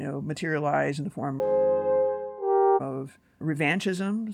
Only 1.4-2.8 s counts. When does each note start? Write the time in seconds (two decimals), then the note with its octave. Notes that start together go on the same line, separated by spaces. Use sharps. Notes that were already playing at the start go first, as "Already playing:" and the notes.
Already playing: F2 D#3 G#3 G#4 C5
2.40 G4 A#4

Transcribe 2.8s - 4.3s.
of revanchism,